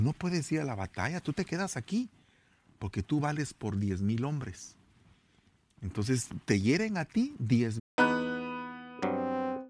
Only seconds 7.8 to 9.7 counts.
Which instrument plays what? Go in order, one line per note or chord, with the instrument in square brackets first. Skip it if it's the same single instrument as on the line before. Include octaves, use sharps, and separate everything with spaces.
[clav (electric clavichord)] E2 D#4 [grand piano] B3 B5 F#6
[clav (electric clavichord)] G2 F#3 [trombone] C4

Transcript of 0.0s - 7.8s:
no puedes ir a la batalla, tú te quedas aquí, porque tú vales por diez mil hombres. Entonces te hieren a ti 10